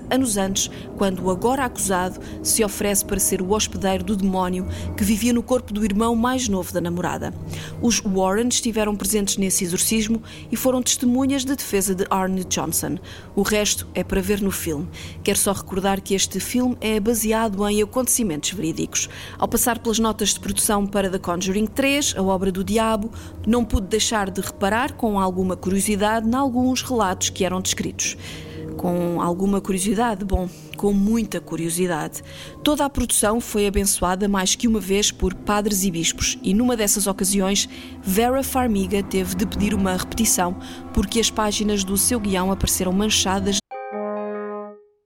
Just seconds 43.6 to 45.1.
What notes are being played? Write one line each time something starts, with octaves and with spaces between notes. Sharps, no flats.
G#4 C5 G5
G#3 G#4
C5 F5 G#5
G#4